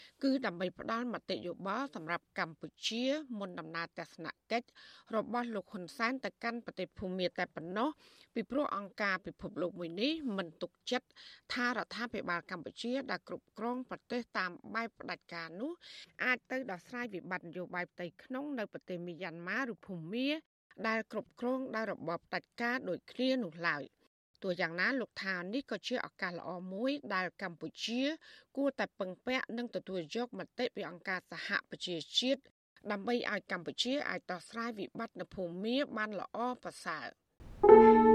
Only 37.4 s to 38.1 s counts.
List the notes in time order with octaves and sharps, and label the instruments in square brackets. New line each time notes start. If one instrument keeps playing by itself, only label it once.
[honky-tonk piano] G#4
[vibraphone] A#3 [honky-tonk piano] A4
[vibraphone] D#4 G#4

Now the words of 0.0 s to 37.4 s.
គឺដើម្បីផ្ដល់មតិយោបល់សម្រាប់កម្ពុជាមុនដំណើរទស្សនកិច្ចរបស់លោកហ៊ុនសែនទៅកាន់ប្រទេសភូមាតែប៉ុណ្ណោះពីព្រោះអង្គការពិភពលោកមួយនេះមិនទុកចិត្តថារដ្ឋាភិបាលកម្ពុជាដែលគ្រប់គ្រងប្រទេសតាមបែបផ្ដាច់ការនោះអាចទៅដោះស្រាយវិបត្តិនយោបាយផ្ទៃក្នុងនៅប្រទេសមីយ៉ាន់ម៉ាឬភូមាដែលគ្រប់គ្រងដោយរបបផ្ដាច់ការដូចគ្នានោះឡើយទោះយ៉ាងណាលោកថានេះក៏ជាឱកាសល្អមួយដែលកម្ពុជាគួរតែពឹងពាក់និងទទួលយកមតិពីអង្គការសហប្រជាជាតិដើម្បីឲ្យកម្ពុជាអាចដោះស្រាយវិបត្តិនៅភូមាបានល្អប្រសើរ